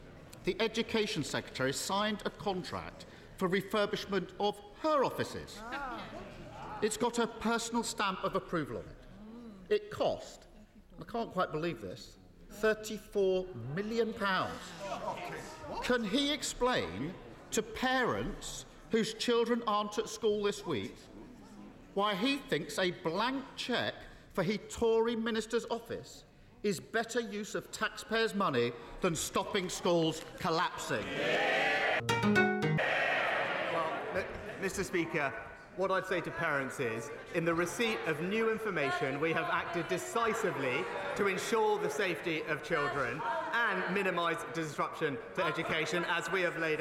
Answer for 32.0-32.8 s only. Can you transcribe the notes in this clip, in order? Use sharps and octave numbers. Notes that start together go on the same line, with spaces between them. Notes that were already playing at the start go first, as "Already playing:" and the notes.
Already playing: A#2
A#4
G#3
F#4
D#3